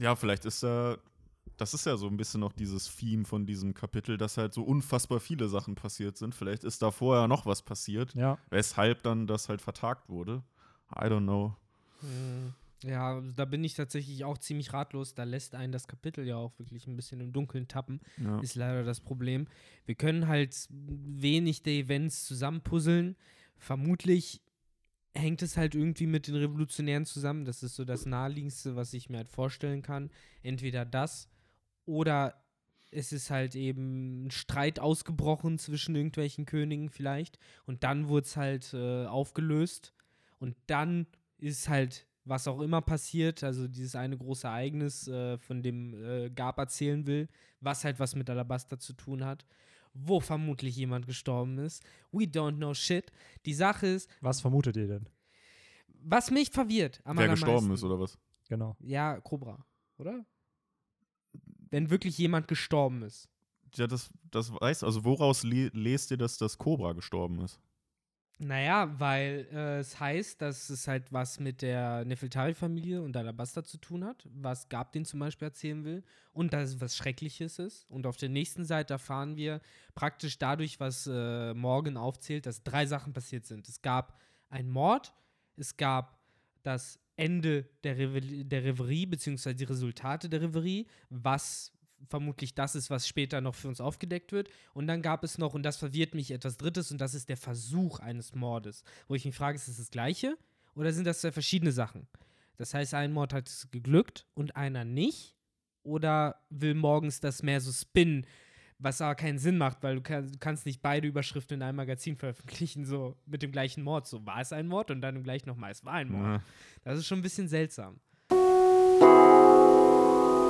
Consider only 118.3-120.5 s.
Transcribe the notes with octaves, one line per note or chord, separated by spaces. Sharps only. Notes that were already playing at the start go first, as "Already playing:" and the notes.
F#4
E3 C4 F#4 G#4